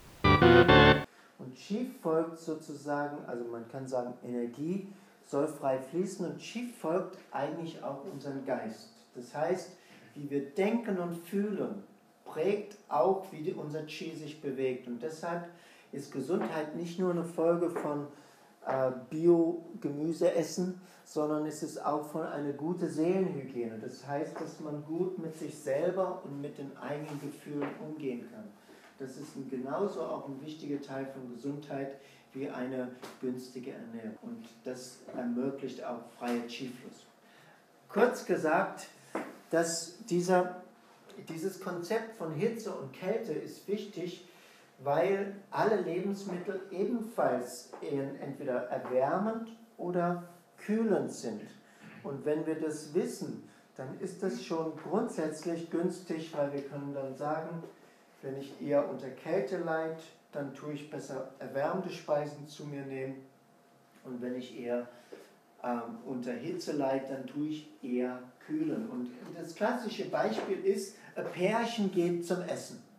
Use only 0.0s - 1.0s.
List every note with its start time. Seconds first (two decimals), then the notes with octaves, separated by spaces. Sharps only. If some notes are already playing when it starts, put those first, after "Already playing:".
0.24 D2 G2 B5 D6
0.42 F2 B2 F3 F#4
0.69 D2 A2 C#4 F#4 C5 A5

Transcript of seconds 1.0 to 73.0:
Und Qi folgt sozusagen, also man kann sagen, Energie soll frei fließen und Qi folgt eigentlich auch unserem Geist. Das heißt, wie wir denken und fühlen, prägt auch, wie unser Qi sich bewegt. Und deshalb ist Gesundheit nicht nur eine Folge von Bio-Gemüse essen, sondern es ist auch von einer guten Seelenhygiene. Das heißt, dass man gut mit sich selber und mit den eigenen Gefühlen umgehen kann. Das ist ein, genauso auch ein wichtiger Teil von Gesundheit wie eine günstige Ernährung. Und das ermöglicht auch freie Qi-Fluss. Kurz gesagt, dass dieser, dieses Konzept von Hitze und Kälte ist wichtig, weil alle Lebensmittel ebenfalls entweder erwärmend oder kühlend sind. Und wenn wir das wissen, dann ist das schon grundsätzlich günstig, weil wir können dann sagen, wenn ich eher unter Kälte leide, dann tue ich besser erwärmte Speisen zu mir nehmen. Und wenn ich eher ähm, unter Hitze leide, dann tue ich eher kühlen. Und das klassische Beispiel ist, ein Pärchen geht zum Essen.